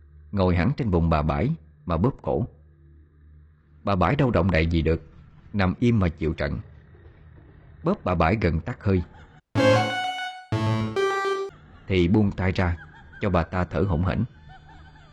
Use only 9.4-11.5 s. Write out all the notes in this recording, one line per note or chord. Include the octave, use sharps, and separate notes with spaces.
A2 C#4 C5
F#5
A2
G4